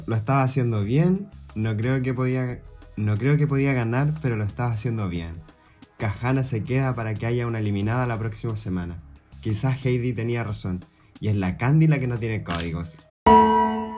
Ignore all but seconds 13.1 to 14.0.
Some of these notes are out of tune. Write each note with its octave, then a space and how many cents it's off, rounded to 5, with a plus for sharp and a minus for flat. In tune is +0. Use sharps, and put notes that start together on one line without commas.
A3 +0 F#5 +0 B5 -40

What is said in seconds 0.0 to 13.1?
Lo estaba haciendo bien. No creo que podía. No creo que podía ganar, pero lo estaba haciendo bien. Cajana se queda para que haya una eliminada la próxima semana. Quizás Heidi tenía razón. Y es la Candy la que no tiene códigos.